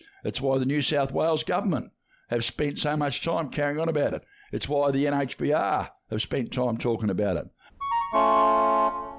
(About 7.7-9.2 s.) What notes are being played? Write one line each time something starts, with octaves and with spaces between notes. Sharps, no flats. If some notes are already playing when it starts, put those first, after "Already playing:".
C#6
A#5
C#6
A3 C#4 F4 C#6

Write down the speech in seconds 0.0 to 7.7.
It's why the New South Wales government have spent so much time carrying on about it. It's why the NHVR have spent time talking about it.